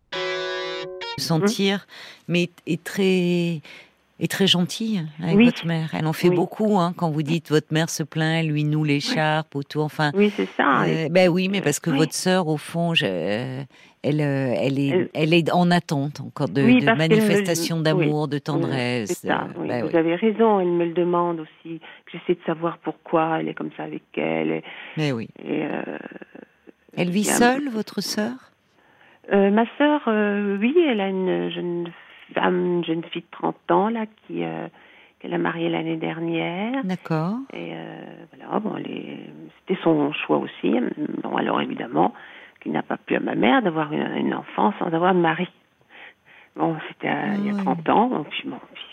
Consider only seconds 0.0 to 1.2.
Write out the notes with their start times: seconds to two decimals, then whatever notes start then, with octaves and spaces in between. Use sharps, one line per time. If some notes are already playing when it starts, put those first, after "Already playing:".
0.13 E3 F#4 C#5
1.02 A#4